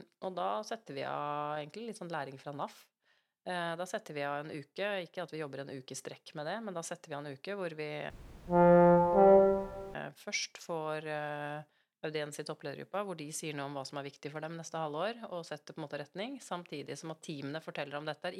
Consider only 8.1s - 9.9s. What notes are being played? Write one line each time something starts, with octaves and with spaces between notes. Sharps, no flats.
F3
G3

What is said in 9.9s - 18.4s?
først får eh, audiens i toppledergruppa, hvor de sier noe om hva som er viktig for dem neste halvår, og setter på en måte retning, samtidig som at teamene forteller om dette er